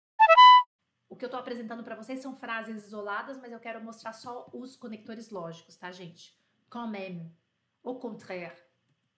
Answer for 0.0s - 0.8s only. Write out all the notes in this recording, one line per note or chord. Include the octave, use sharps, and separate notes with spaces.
A5
E5
B5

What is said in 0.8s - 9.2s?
O que eu estou apresentando para vocês são frases isoladas, mas eu quero mostrar só os conectores lógicos, tá, gente? Quand même, au contraire.